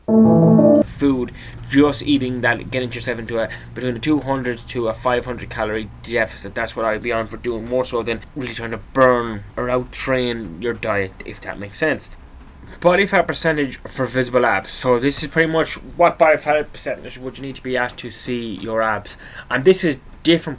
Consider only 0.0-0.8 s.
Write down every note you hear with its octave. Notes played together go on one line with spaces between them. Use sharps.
A3
E3
A3
D4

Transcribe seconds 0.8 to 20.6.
food, just eating that, getting yourself into a between a 200 to a 500 calorie deficit. That's what I'd be on for doing more so than really trying to burn or out train your diet, if that makes sense. Body fat percentage for visible abs. So this is pretty much what body fat percentage would you need to be at to see your abs, and this is different